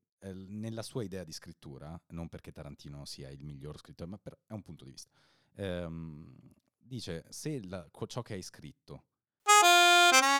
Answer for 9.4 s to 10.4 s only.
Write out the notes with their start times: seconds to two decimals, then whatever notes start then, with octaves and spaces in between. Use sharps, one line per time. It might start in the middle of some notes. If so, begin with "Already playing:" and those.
9.48 G#4
9.62 F4
10.12 C4
10.22 C#4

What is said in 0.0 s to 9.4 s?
eh, nella sua idea di scrittura, non perché Tarantino sia il miglior scrittore, ma per- è un punto di vista, ehm, dice se la- ciò che hai scritto